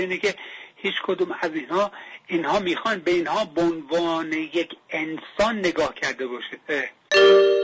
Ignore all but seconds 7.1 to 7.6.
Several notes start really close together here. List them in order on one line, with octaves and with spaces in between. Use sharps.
D5 G4 A#4